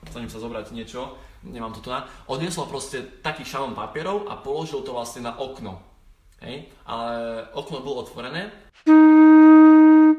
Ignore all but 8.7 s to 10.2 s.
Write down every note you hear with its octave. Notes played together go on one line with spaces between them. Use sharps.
D#4